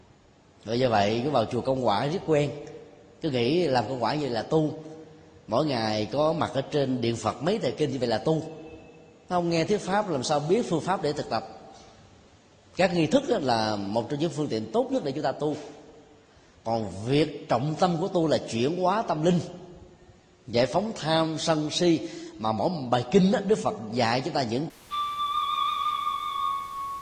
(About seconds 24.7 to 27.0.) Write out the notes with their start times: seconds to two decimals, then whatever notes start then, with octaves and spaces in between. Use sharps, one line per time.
24.91 D6
25.35 C#6